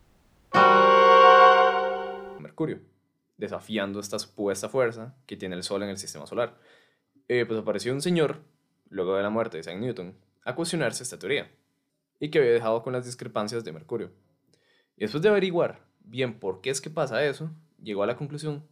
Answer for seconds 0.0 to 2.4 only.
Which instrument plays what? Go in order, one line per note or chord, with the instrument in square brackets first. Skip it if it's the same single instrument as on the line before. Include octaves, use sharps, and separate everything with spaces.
[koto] G3 F#4 [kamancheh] A#4 F#5 [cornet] C5 [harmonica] C#6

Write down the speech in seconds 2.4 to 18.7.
Mercurio, desafiando esta supuesta fuerza que tiene el Sol en el sistema solar. Eh, pues apareció un señor, luego de la muerte de Isaac Newton, a cuestionarse esta teoría, y que había dejado con las discrepancias de Mercurio. Y después de averiguar bien por qué es que pasa eso, llegó a la conclusión